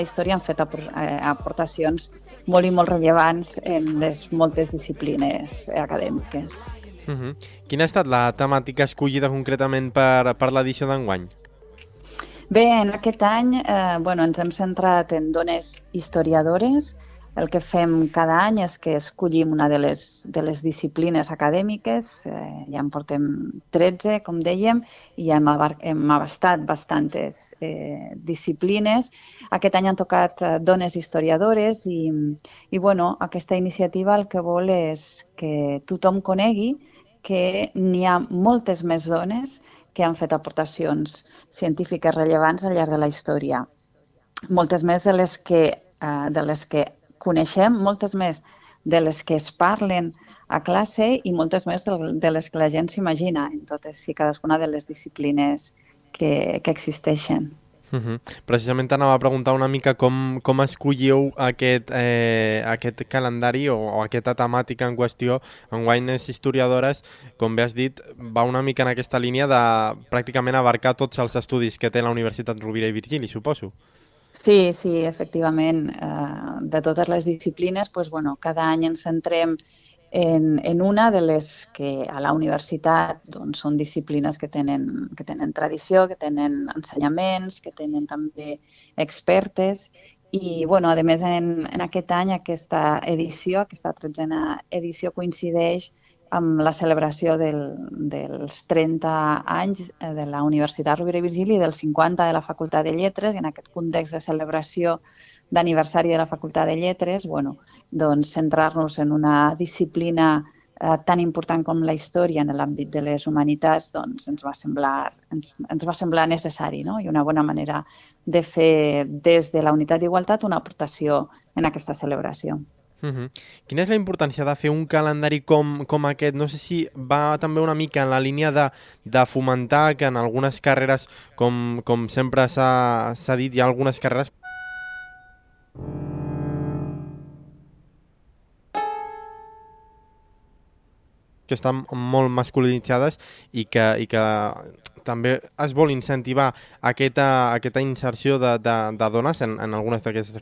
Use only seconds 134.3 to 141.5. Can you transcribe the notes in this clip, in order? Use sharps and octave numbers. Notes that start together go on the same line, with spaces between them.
F#5
F1 D3
G#4 A4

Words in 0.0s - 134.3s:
història han fet eh, aportacions molt i molt rellevants en les moltes disciplines acadèmiques. Uh -huh. Quina ha estat la temàtica escollida concretament per, per l'edició d'enguany? Bé, en aquest any eh, bueno, ens hem centrat en dones historiadores. El que fem cada any és que escollim una de les, de les disciplines acadèmiques, eh, ja en portem 13, com dèiem, i hem, abar hem abastat bastantes eh, disciplines. Aquest any han tocat eh, dones historiadores i, i bueno, aquesta iniciativa el que vol és que tothom conegui que n'hi ha moltes més dones que han fet aportacions científiques rellevants al llarg de la història. Moltes més de les que, eh, de les que coneixem, moltes més de les que es parlen a classe i moltes més de, les que la gent s'imagina en totes i cadascuna de les disciplines que, que existeixen. Uh -huh. Precisament t'anava a preguntar una mica com, com escolliu aquest, eh, aquest calendari o, o aquesta temàtica en qüestió. En Wines Historiadores, com bé has dit, va una mica en aquesta línia de pràcticament abarcar tots els estudis que té la Universitat Rovira i Virgili, suposo. Sí, sí, efectivament. Eh, de totes les disciplines, pues, bueno, cada any ens centrem en, en una de les que a la universitat doncs, són disciplines que tenen, que tenen tradició, que tenen ensenyaments, que tenen també expertes. I, bueno, a més, en, en aquest any, aquesta edició, aquesta tretzena edició coincideix amb la celebració del, dels 30 anys de la Universitat Rovira i Virgili i dels 50 de la Facultat de Lletres. I en aquest context de celebració d'aniversari de la Facultat de Lletres, bueno, doncs centrar-nos en una disciplina eh, tan important com la història en l'àmbit de les humanitats doncs ens va semblar, ens, ens va semblar necessari no? i una bona manera de fer des de la unitat d'igualtat una aportació en aquesta celebració. Uh -huh. Quina és la importància de fer un calendari com, com aquest? No sé si va també una mica en la línia de, de fomentar que en algunes carreres, com, com sempre s'ha dit, hi ha algunes carreres